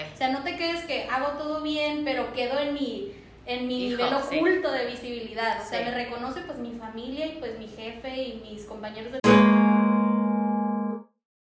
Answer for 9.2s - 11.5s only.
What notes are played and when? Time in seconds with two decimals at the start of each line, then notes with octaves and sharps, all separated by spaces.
9.24 G#3 A#3 G#4 B4 C#5